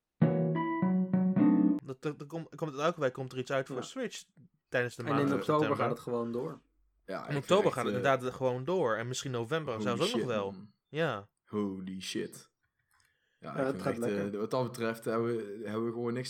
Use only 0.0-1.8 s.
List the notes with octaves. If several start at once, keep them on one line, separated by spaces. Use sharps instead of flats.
E3 A#3 F#4 C#5
E4 B5
F#3
F#3
F#3 A3 B3 C4 D4 D#4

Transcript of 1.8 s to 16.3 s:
Dat, dat, komt, komt, elke week komt er iets uit voor Switch tijdens de maand. En in oktober gaat het gewoon door. Ja, in oktober gaat het uh, inderdaad gewoon door. En misschien november zelfs ook nog wel. Ja. Holy shit. Ja, ja het gaat echt, uh, wat dat betreft hebben we, hebben we gewoon niks